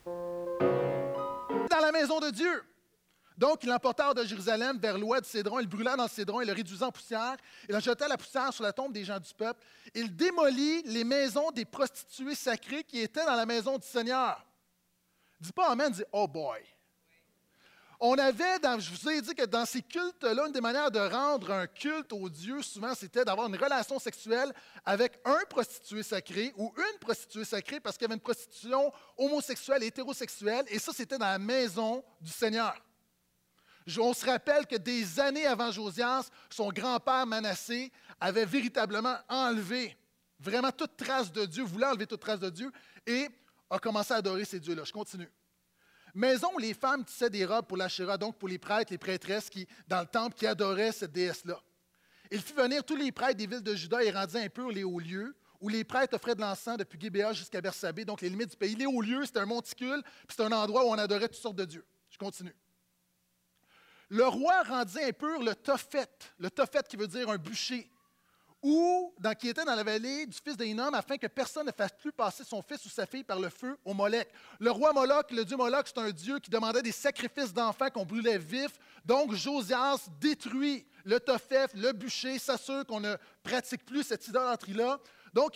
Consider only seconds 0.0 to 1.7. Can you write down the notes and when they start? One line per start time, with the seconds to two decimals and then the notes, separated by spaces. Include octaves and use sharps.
0.06 F3
0.46 C5
0.60 C2 C#3 C#4 F#4 B4
1.15 B5 D#6
1.49 G3 A#3 C#4 A4 A#4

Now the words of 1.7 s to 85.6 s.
dans la maison de Dieu. Donc, il l'emporta hors de Jérusalem vers l'ouest de Cédron, il brûla dans le Cédron, il le réduisait en poussière, il en jeta la poussière sur la tombe des gens du peuple. Il démolit les maisons des prostituées sacrées qui étaient dans la maison du Seigneur. Dis pas Amen, dis Oh boy. On avait, dans, je vous ai dit que dans ces cultes-là, une des manières de rendre un culte au Dieu, souvent, c'était d'avoir une relation sexuelle avec un prostitué sacré ou une prostituée sacrée, parce qu'il y avait une prostitution homosexuelle et hétérosexuelle, et ça, c'était dans la maison du Seigneur. On se rappelle que des années avant Josias, son grand-père Manassé avait véritablement enlevé vraiment toute trace de Dieu, voulait enlever toute trace de Dieu et a commencé à adorer ces dieux-là. Je continue. Maison les femmes tissaient des robes pour l'Achéra, donc pour les prêtres, les prêtresses qui, dans le temple qui adoraient cette déesse-là. Il fit venir tous les prêtres des villes de Juda et rendit impurs les hauts lieux, où les prêtres offraient de l'encens depuis Gébéa jusqu'à Bersabée, donc les limites du pays. Les hauts lieux, c'était un monticule, puis c'était un endroit où on adorait toutes sortes de dieux. Je continue. Le roi rendit impur le Tophet, le Tophet qui veut dire un bûcher, ou dans, qui était dans la vallée du fils d'Énom, afin que personne ne fasse plus passer son fils ou sa fille par le feu au Molech. Le roi Moloch, le dieu Moloch, c'est un dieu qui demandait des sacrifices d'enfants qu'on brûlait vifs. Donc Josias détruit le Tophet, le bûcher, s'assure qu'on ne pratique plus cette idolâtrie-là. Donc